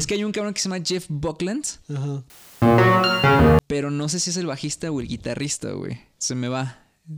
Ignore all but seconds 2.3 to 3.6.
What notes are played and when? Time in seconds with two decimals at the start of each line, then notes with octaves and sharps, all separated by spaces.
2.62 A#2
2.78 F#3
3.04 F6
3.24 C#3
3.39 D#2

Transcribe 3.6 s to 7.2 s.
Pero no sé si es el bajista o el guitarrista, güey. Se me va.